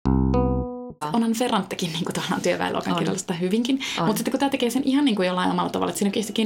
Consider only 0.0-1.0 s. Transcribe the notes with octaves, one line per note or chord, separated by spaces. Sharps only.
C2
B3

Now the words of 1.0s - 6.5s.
siis onhan Ferrantekin niinku tavallaan työväenluokan On. kirjallisuutta hyvinkin. On. Mutta sitten kun tämä tekee sen ihan niinku jollain omalla tavalla, että siinä onkin yhtäkkiä